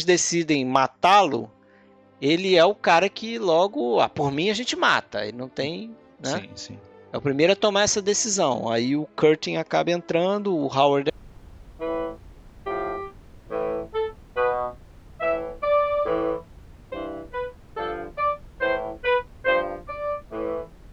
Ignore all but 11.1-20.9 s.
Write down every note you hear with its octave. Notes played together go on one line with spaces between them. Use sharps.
A2 E3 B4
A2 F3 G4
A2 E3
A4
B2 B4
A2 E3 E5
D5
A2 E3
G2 E3 C5
B4
G2 D3 F3 A4
D5
A2 E3 C5
B4
G2 F3 C5
D5
A2 E3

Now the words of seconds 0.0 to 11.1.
decidem matá-lo. Ele é o cara que logo, ah, por mim a gente mata. Ele não tem, né? Sim, sim. É o primeiro a tomar essa decisão. Aí o Curtin acaba entrando, o Howard